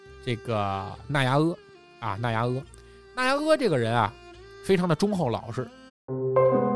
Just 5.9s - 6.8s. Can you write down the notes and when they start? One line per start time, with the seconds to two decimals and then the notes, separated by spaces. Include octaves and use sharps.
6.08 C3
6.36 C5 C6
6.52 G#3 B3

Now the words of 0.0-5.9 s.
这个纳牙阿，啊，纳牙阿，纳牙阿这个人啊，非常的忠厚老实，